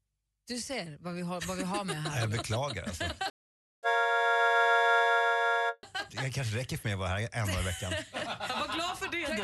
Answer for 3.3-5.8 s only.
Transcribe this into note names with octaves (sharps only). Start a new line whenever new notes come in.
A#4 C#5 F5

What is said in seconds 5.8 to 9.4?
Det kanske räcker för mig att vara här en dag i veckan. Jag var glad för det du.